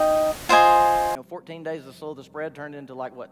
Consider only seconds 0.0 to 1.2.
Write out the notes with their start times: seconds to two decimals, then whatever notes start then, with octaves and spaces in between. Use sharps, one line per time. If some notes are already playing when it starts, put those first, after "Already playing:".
Already playing: D#4 D#5 G5
0.49 F4 C5 D#5 G#5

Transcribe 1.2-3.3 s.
know, 14 days to slow the spread turned into like, what,